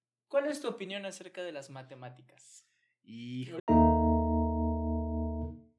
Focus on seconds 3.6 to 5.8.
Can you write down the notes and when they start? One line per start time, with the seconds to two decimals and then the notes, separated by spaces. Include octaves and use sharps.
3.68 D#2 A#3 D#4 A4 E5 A#5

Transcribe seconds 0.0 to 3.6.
¿Cuál es tu opinión acerca de las matemáticas? Híjoles.